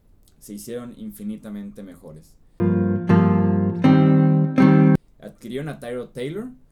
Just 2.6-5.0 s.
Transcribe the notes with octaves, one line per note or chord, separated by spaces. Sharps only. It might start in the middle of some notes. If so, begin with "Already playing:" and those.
Already playing: G2 F3 A#3 F4
G2 F3 A#3 F4
D#3 G3 C4
D#3 G3 C4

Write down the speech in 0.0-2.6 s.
se hicieron infinitamente mejores.